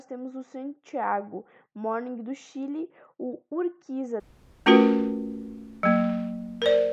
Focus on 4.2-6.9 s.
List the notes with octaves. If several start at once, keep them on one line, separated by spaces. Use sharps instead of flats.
A3 C#4 F4 F#4 A#4 B4
F#3 A#3
A#4 C5 D5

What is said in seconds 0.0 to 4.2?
temos o Santiago Morning do Chile, o Urquiza